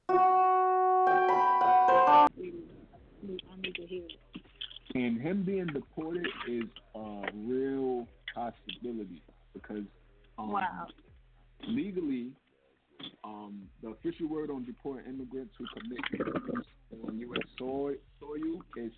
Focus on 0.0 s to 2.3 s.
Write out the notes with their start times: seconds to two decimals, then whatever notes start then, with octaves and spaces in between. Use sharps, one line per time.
0.09 F#4
1.07 G5
1.28 B5
1.61 F#5
1.88 C5
2.07 D4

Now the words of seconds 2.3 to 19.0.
sweetie. I need- I need to hear it. And him being deported is a real possibility because um, Wow. legally, um, the official word on deporting immigrants who commit crimes on U.S. soil, soil it